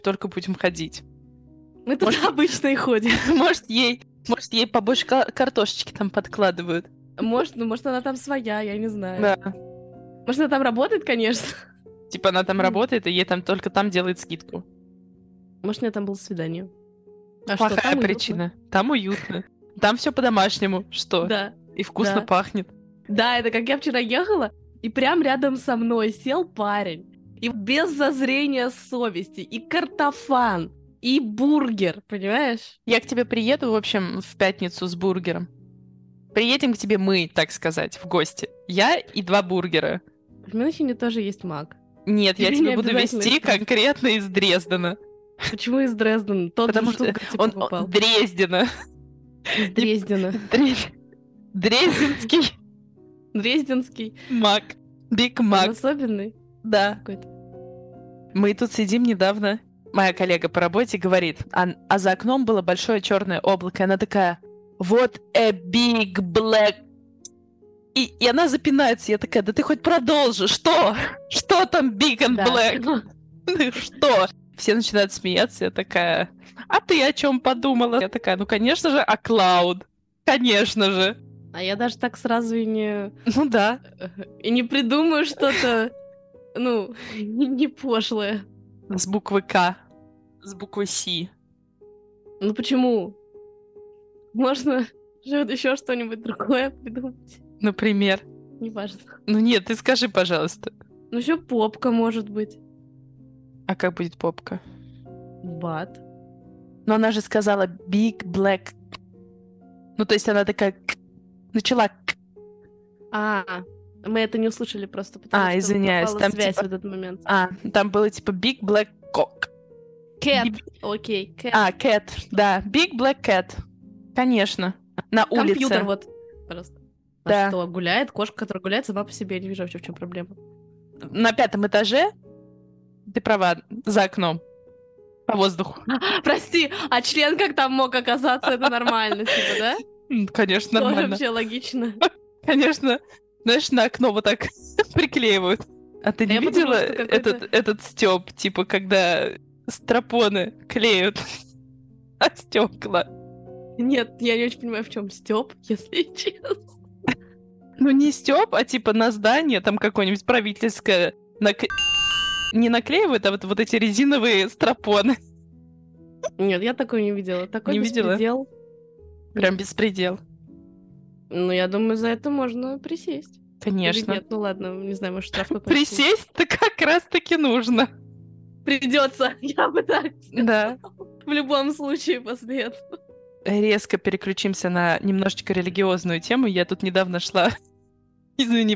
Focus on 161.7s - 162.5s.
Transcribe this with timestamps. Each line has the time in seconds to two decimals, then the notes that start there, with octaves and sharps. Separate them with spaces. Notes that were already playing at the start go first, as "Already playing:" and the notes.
Already playing: D6 G6
161.78 F7
161.95 F7
162.11 D6 G6 F#7